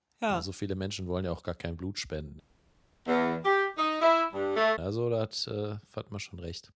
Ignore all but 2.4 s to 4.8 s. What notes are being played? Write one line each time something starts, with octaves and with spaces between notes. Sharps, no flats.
E2
G4
D#4
E4
G2
A3